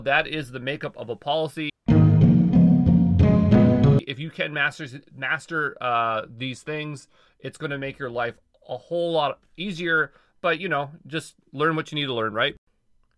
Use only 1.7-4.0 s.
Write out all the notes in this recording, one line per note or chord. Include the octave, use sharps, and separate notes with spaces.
G#2 D#3 A#3
C#3 F3 A#3
C#3 F3 G#3 B3
F#2 F3 A#3
F#2 C#3 F3 G#3
A#2 G#3 B3
C#3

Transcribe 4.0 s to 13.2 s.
If you can master master uh, these things, it's going to make your life a whole lot easier. But you know, just learn what you need to learn, right?